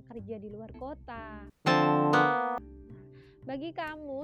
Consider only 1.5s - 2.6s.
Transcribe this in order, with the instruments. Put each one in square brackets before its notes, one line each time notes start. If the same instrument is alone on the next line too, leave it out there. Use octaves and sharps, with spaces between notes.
[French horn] D3 [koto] F3 C4 A5
[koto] A#3 B3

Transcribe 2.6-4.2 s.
Nah bagi kamu